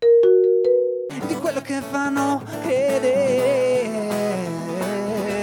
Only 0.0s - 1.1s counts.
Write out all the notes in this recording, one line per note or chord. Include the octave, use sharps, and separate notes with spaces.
A#4
F#4
A#4
B4